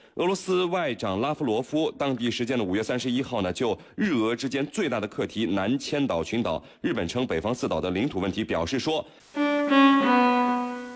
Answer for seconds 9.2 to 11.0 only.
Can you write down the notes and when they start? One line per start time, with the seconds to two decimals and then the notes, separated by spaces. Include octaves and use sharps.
9.35 D4
9.69 C#4
10.02 B3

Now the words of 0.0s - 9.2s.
俄罗斯外长拉夫罗夫当地时间的五月三十一号呢，就日俄之间最大的课题南千岛群岛（日本称北方四岛）的领土问题表示说，